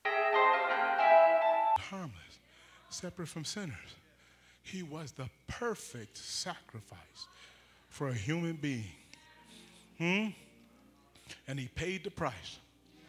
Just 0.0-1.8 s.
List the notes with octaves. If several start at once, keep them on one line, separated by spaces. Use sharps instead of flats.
G#4 E5 G5 A#5
C5 D#5 A5
F4 G4
A#3 G5 A#5 F#6
E4 E5 G#5
A5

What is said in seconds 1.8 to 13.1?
harmless, separate from sinners. He was the perfect sacrifice for a human being. Hmm? And he paid the price.